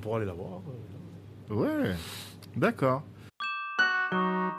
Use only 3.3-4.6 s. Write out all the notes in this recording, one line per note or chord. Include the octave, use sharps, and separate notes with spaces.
D6 G6 E7
F#4 F#6
F#3 D#4 C#6